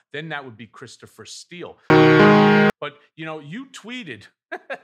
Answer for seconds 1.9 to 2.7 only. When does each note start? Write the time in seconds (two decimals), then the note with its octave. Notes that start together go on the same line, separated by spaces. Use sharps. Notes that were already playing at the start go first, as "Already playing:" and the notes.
Already playing: B2 D#3 F#4
2.19 G#3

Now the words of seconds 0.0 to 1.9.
Then that would be Christopher Steele.